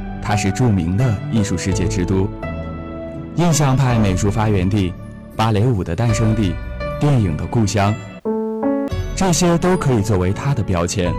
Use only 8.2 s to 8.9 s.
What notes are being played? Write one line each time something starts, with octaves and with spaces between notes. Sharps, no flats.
A3
C#4